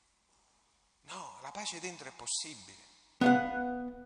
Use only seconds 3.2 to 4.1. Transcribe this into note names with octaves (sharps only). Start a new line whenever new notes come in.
B3 F5 F#5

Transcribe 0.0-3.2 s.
No, la pace dentro è possibile,